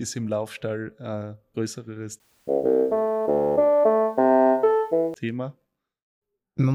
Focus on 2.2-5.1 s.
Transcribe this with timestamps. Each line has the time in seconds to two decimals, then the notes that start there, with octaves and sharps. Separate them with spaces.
2.48 C#2
2.64 C2
2.92 A3
3.28 D2
3.58 D4
3.85 A3
4.18 C3
4.63 A4
4.92 E3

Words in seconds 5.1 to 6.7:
Thema. Man